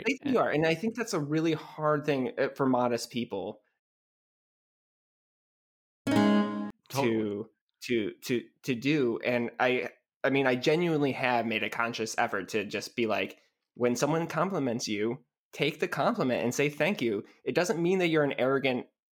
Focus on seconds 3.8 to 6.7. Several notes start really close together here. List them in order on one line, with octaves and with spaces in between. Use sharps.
C#4 D#4 G#3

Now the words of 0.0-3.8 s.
I think And- you are. And I think that's a really hard thing uh, for modest people